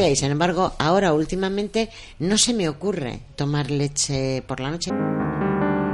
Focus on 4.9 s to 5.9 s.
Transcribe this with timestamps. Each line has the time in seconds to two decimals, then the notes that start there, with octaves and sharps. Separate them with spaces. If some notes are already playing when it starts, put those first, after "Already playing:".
Already playing: G2 G#3 C4
4.99 D#3
5.20 D2
5.41 G3
5.61 D4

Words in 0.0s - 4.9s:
¿no? Y sin embargo, ahora últimamente no se me ocurre tomar leche por la noche.